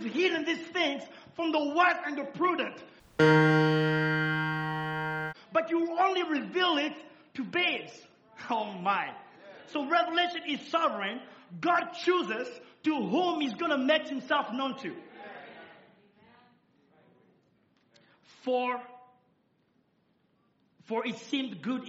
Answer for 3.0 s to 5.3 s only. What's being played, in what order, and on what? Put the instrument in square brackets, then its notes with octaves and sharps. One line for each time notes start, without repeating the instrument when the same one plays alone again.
[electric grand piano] D#3 A#4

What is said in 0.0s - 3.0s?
hidden these things from the wise and the prudent,